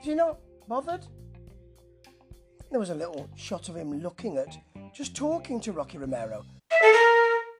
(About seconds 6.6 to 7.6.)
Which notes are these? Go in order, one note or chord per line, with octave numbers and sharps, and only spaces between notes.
E5
A4
A#4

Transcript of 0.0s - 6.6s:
he not bothered? There was a little shot of him looking at, just talking to Rocky Romero.